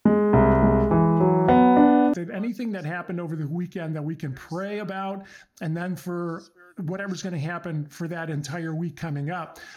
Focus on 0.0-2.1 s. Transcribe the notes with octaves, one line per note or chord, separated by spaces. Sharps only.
G#3
C2
G#3
E3
F#3
B3
D4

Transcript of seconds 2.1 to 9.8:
that anything that happened over the weekend that we can pray about, and then for whatever's going to happen for that entire week coming up,